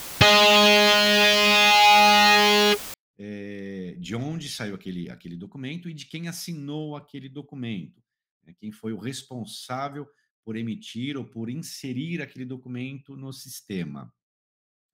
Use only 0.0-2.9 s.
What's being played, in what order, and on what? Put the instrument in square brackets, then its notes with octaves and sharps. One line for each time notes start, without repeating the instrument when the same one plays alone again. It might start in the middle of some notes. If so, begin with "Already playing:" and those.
[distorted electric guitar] G#4 D#5